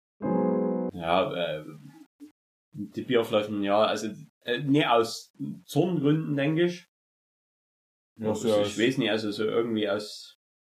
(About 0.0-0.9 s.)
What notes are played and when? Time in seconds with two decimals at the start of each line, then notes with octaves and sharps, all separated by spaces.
0.22 F#3 G#3 B3 D#4 G#4 C5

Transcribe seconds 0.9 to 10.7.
Ja, äh, die Bierflaschen, ja, also äh, nee, aus Zorngründen, denke ich. Ja, Also, so ich weiß nicht, also so irgendwie aus,